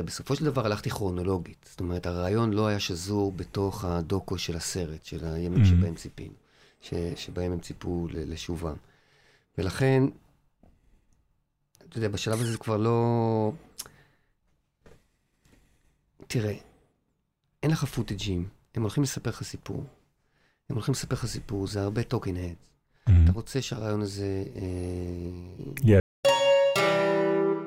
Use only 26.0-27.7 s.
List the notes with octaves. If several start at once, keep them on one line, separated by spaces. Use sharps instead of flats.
C#5 A#5
E3 G3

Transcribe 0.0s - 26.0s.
בסופו של דבר הלכתי כרונולוגית. זאת אומרת, הרעיון לא היה שזור בתוך הדוקו של הסרט, של הימים Mhm. שבהם ציפינו, ש, שבהם הם ציפו לשובם. ולכן, אתה יודע, בשלב הזה זה כבר לא... תראה, אין לך פוטג'ים, הם הולכים לספר לך סיפור. הם הולכים לספר לך סיפור, זה הרבה טוקן הדס. אתה רוצה שהרעיון הזה אה, יהיה